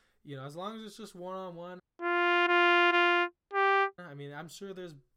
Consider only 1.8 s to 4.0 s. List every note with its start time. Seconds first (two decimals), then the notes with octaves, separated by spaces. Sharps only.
2.02 F4
2.48 F4
2.92 F4
3.53 G4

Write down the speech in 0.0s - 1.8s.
You know, as long as it's just one on one.